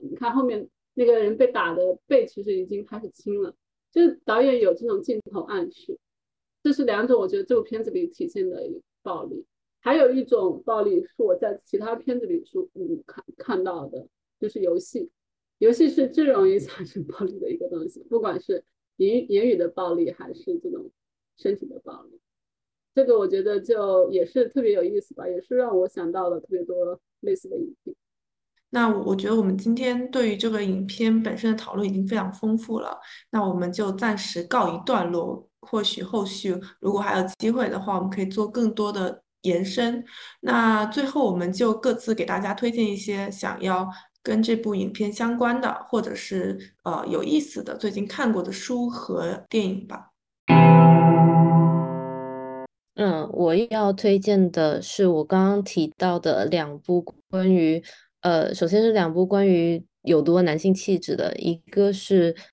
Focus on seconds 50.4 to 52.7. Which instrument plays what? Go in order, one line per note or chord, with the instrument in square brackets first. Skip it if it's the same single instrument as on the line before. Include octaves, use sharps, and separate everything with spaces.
[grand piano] C3 [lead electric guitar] E3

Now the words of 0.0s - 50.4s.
你看后面。那个人被打的背其实已经开始青了，就是导演有这种镜头暗示，这是两种我觉得这部片子里体现的暴力。还有一种暴力是我在其他片子里说嗯看看到的，就是游戏，游戏是最容易产生暴力的一个东西，不管是言言语的暴力还是这种身体的暴力，这个我觉得就也是特别有意思吧，也是让我想到了特别多类似的影片。那我觉得我们今天对于这个影片本身的讨论已经非常丰富了，那我们就暂时告一段落。或许后续如果还有机会的话，我们可以做更多的延伸。那最后我们就各自给大家推荐一些想要跟这部影片相关的，或者是呃有意思的最近看过的书和电影吧。